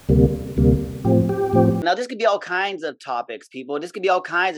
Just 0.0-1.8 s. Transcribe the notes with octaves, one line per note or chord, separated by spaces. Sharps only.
D2 C3 G3 A#3
D2 C3 G3 A#3
A2 F3 C4 G4
G4
A2 F3 C4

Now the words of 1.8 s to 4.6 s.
now this could be all kinds of topics, people. This could be all kinds